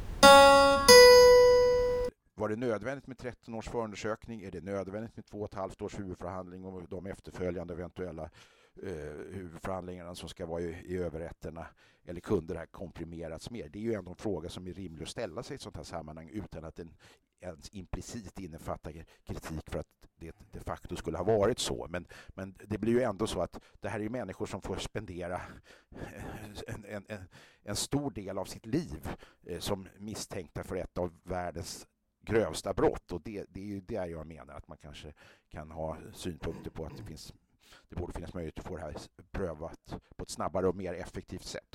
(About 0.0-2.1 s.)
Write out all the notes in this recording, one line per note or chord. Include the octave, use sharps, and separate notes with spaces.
C#4
B4